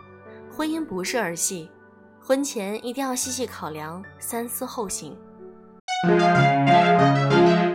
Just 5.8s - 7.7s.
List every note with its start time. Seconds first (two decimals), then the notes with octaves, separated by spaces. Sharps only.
5.88 F#5
6.03 F3 G#3
6.19 F5
6.35 C#3 F5
6.67 F3 G#3 F5
6.74 E5
6.81 F5
6.98 C#3 D#5
7.15 E5
7.30 F3 G#3 F5
7.46 E5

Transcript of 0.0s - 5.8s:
婚姻不是儿戏。婚前一定要细细考量，三思后行。